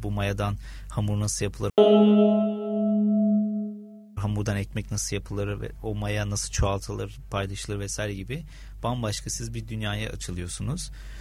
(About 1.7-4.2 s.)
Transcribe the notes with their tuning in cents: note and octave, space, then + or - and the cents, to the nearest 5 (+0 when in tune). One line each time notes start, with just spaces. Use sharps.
G#3 +10 E5 +0